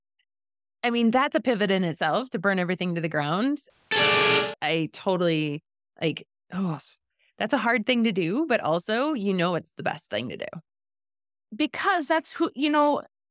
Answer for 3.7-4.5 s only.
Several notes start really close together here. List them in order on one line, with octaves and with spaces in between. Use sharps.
A4 G#4 D5